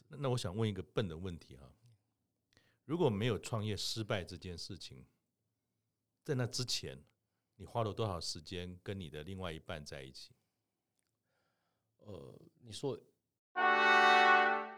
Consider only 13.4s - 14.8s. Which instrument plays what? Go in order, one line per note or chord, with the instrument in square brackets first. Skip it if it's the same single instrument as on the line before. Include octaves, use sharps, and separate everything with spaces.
[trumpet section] A3 D4 F#4 G4 F#5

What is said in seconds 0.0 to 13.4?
那我想问一个笨的问题哈，如果没有创业失败这件事情，在那之前，你花了多少时间跟你的另外一半在一起？呃，你说